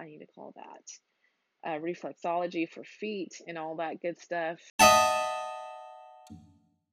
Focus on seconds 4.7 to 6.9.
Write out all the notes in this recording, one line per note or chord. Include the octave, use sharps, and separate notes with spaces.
D#5 E5 F#5 A5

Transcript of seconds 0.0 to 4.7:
I need to call that. Uh, reflexology for feet and all that good stuff.